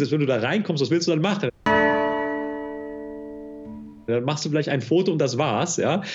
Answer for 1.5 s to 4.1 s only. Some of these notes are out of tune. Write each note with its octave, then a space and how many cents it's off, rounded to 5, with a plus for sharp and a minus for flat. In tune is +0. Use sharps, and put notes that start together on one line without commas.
A3 +0 D4 +0 B5 -35